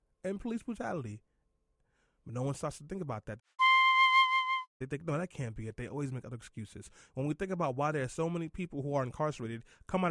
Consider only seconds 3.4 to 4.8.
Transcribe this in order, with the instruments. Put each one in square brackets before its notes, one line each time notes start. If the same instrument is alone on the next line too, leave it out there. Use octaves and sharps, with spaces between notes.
[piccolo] C6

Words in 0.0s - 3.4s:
and police brutality but no one starts to think about that.